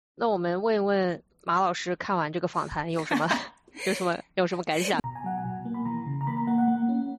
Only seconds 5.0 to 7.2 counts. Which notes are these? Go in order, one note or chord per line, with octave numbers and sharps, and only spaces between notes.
B2 A#5
G#5
F#3 F#5
G#5
B2
A#3
B5
E3 A#5
C#3
A#5
A#3 B5
A#5
A#3 F#5
F#5
A#3
C#4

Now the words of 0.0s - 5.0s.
那我们问一问马老师，看完这个访谈有什么？有什么有什么感想？